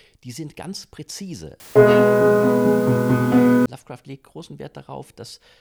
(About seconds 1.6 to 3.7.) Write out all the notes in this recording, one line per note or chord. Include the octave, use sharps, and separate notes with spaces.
B2 G#3
B3
G#3
B3
G#3
B2
B2
B3